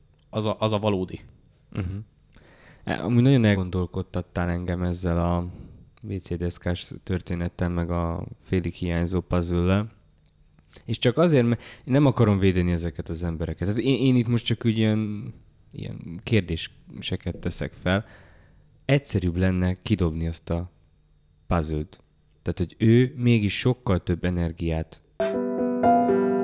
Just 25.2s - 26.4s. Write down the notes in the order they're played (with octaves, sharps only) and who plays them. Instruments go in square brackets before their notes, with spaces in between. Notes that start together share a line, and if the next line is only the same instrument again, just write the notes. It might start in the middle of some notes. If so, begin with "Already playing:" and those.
Already playing: [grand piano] G3 [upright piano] E5
[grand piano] B3
B3
[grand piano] B3 [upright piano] F5
[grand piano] G3